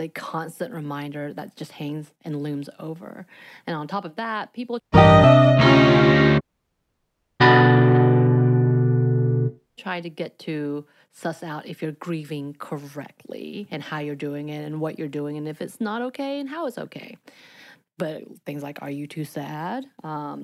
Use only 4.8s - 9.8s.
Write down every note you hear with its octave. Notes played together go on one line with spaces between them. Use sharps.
A1 G2 E3 D4 G4 A#4 D#5
C3 E5
D2 C#4 D#4 F4 G4
B2 D3 F#4 D5 F#5 B5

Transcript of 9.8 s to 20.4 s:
try to get to suss out if you're grieving correctly and how you're doing it and what you're doing and if it's not okay and how it's okay. But things like, are you too sad? Um,